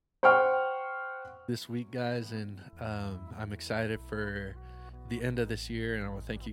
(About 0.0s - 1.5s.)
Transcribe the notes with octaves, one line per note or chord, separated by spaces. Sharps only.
C5 F#5 G5 C#6 F6